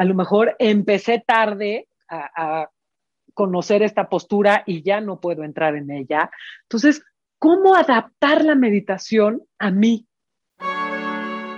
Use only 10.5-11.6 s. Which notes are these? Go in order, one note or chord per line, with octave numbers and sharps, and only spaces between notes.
F#3 A3 D4 C#5
C#5
C#5